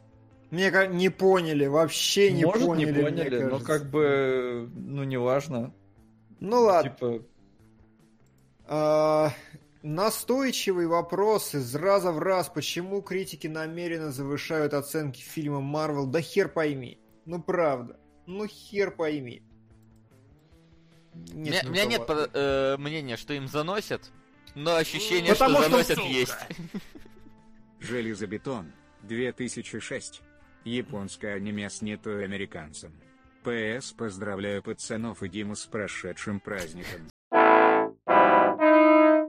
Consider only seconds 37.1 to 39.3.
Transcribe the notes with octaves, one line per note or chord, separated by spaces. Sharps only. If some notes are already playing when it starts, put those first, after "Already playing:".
A1 B3 E4 A4
G#2 B2 F3 G3 E4
D#4 E4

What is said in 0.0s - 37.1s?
Мне ка- не поняли, вообще не Может, поняли. не поняли, но кажется. как бы, ну, неважно. Ну ладно. Типа, А, настойчивый вопрос из раза в раз. Почему критики намеренно завышают оценки фильма Марвел? Да хер пойми. Ну правда. Ну хер пойми. У меня, у меня нет э, мнения, что им заносят, но ощущение, Потому что что, заносят сука. есть. Железобетон, 2006. Японское аниме снято американцам. ПС поздравляю пацанов и Диму с прошедшим праздником.